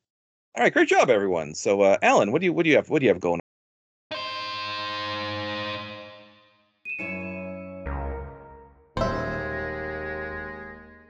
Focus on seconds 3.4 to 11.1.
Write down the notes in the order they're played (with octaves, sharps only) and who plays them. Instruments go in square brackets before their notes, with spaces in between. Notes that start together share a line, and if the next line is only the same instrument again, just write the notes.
[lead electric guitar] D#4 C5
[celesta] D#7 E7
[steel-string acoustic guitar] F#2 E4 C#5 [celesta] C#7
[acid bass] C#2 [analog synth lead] A#4
[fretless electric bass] D#1 [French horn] D#2 [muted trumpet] G#3 [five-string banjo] C5 E5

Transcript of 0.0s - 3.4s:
all right, great job, everyone. So, uh, Alan, what do you what do you have what do you have going